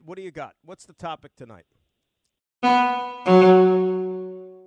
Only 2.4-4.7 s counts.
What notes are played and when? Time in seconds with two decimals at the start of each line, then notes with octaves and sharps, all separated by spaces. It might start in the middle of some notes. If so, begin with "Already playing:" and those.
2.63 B3
3.26 F#3